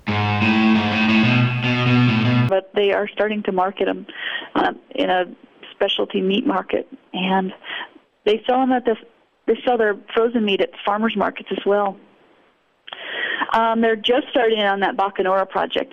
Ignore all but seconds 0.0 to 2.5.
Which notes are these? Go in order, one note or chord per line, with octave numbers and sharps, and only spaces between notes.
G#2
A2
G#2
A2
A2
B2
B2
B2
A2
B2